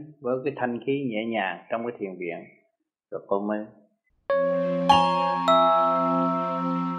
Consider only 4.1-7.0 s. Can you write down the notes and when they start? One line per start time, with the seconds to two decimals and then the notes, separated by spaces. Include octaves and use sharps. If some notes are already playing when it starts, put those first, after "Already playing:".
4.30 F3 C4 C#5
4.89 G#5 A#5 C#6 F7
5.48 E5 E6